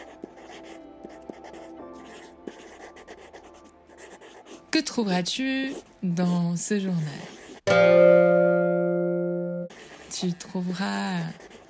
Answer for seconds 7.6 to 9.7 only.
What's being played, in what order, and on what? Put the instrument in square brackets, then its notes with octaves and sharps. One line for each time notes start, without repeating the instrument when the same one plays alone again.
[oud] F3 G3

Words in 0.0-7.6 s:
Trouveras-tu dans ce journal?